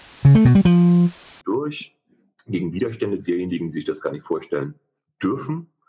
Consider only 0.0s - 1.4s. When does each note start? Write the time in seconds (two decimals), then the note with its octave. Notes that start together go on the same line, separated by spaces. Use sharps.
0.25 C#3
0.35 A3
0.45 B2
0.55 G3
0.65 F3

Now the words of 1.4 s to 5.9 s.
durch gegen Widerstände derjenigen, die sich das gar nicht vorstellen dürfen,